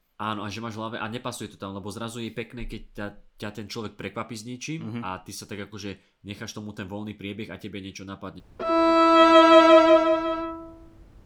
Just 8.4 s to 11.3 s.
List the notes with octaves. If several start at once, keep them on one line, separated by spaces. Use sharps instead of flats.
E4 E5